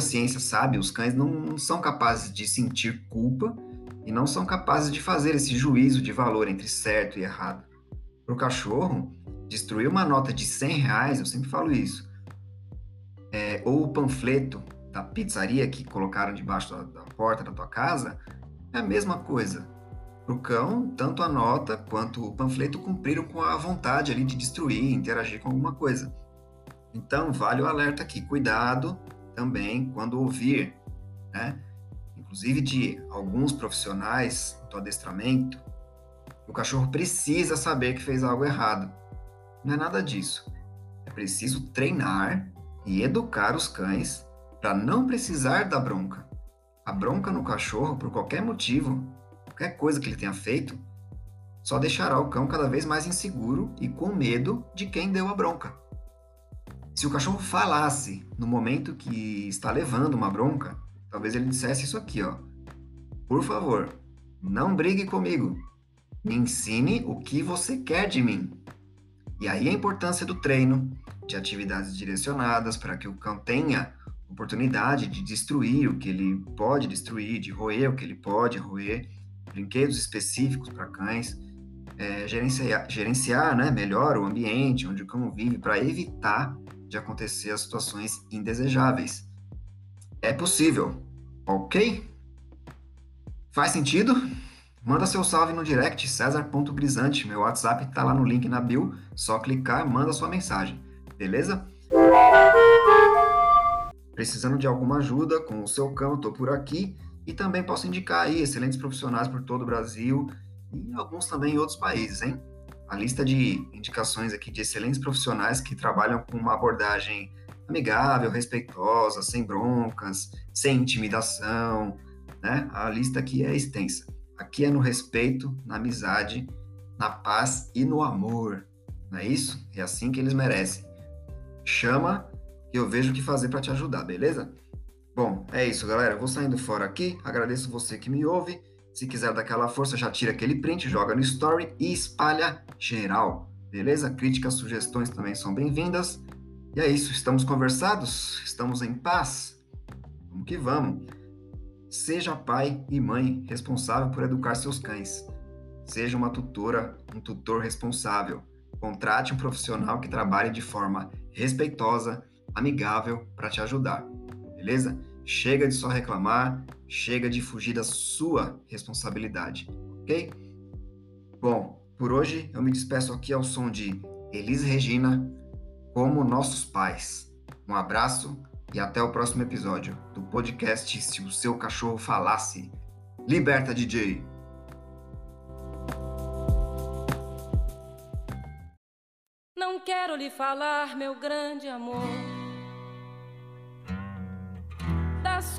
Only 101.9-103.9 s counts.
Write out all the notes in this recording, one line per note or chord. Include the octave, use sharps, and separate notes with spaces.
E4 G4 A4 C5
F5 F#5 A5 B5
G4 E5 F#6
A#4 C6
G#4 A4 D6
F5 D6